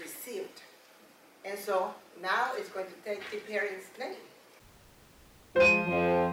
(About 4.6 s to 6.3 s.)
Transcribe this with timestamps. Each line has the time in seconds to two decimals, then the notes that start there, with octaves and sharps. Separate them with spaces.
5.56 F3 G#3 F4 C5 D#7
5.87 F2 F3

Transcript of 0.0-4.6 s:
received. And so now it's going to take the parent's name,